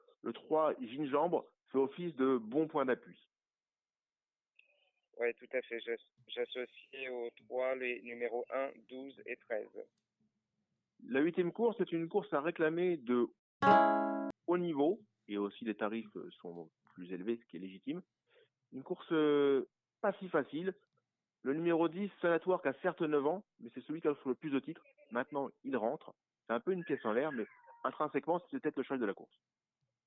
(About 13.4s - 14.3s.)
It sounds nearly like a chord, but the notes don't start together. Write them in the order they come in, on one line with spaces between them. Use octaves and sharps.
C#4 G#3 E4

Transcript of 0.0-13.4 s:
le 3 Gingembre fait office de bon point d'appui. Oui, tout à fait. J'associe aux 3 les numéros 1, 12 et 13. La huitième course est une course à réclamer de